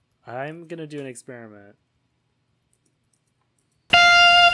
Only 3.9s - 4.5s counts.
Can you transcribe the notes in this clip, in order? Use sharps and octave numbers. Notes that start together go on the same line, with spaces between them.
F5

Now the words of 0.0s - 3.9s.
I'm gonna do an experiment.